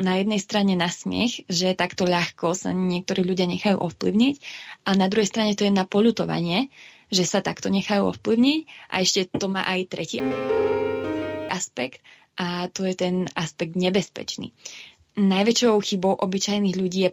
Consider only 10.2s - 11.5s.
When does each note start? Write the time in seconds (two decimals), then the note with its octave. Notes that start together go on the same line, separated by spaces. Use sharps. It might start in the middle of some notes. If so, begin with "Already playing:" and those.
Already playing: C3 C4 G#4 A4
10.31 C4
10.49 A4 A#4
10.57 G#4
10.64 A4 A#4
10.85 A#4
11.04 D#4
11.22 D#4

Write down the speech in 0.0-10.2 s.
na jednej strane nasmiech, že takto ľahko sa niektorí ľudia nechajú ovplyvniť a na druhej strane to je na polutovanie, že sa takto nechajú ovplyvniť. A ešte to má aj tretí